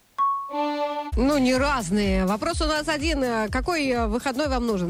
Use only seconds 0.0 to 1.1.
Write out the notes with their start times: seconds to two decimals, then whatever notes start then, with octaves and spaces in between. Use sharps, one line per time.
0.18 C#6
0.53 D4